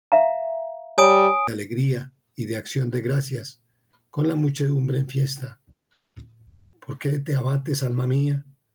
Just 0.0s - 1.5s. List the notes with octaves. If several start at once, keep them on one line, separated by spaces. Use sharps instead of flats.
E5 F5 A#5
G3 C#5 G#5 A#5 D#6 D7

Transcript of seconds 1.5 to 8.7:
alegría y de acción de gracias con la muchedumbre en fiesta. ¿Por qué te abates, alma mía?